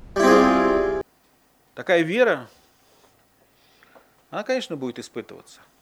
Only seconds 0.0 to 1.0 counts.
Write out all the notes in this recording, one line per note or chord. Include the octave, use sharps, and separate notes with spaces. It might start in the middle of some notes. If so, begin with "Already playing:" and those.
G3 C4 E4 F4 G#4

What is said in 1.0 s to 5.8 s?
Такая вера, она, конечно, будет испытываться.